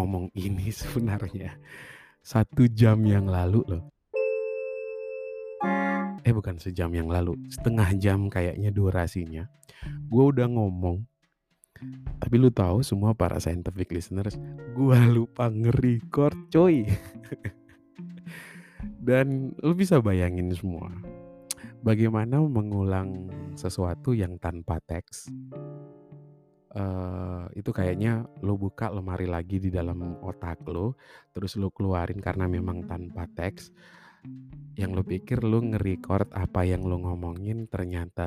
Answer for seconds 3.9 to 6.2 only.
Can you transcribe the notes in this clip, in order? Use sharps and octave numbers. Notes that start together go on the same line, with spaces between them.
A4 C5 E7
G3 C#4 F4 G#5 D6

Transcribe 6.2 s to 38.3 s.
eh bukan sejam yang lalu, setengah jam kayaknya durasinya. Gue udah ngomong, tapi lu tahu semua para scientific listeners, gue lupa nge-record coy. Dan lu bisa bayangin semua, bagaimana mengulang sesuatu yang tanpa teks. Uh, itu kayaknya lo buka lemari lagi di dalam otak lo, terus lo keluarin karena memang tanpa teks yang lu pikir lu nge-record apa yang lu ngomongin ternyata